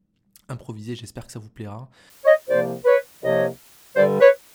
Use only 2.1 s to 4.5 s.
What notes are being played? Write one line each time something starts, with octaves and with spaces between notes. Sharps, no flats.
C#5 D#5
C2 C3 F3 A#3 C5 D5
B4 C#5
C2 C3 F3 A#3 C#5 D#5
G2 D3 G3 C5 D5
B4 C#5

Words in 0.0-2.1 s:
improvisée. J'espère que ça vous plaira.